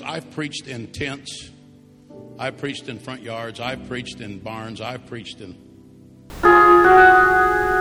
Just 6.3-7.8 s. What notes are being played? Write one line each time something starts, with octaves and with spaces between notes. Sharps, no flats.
F4 G#4
F#4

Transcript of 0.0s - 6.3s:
I've preached in tents, I've preached in front yards, I've preached in barns, I've preached in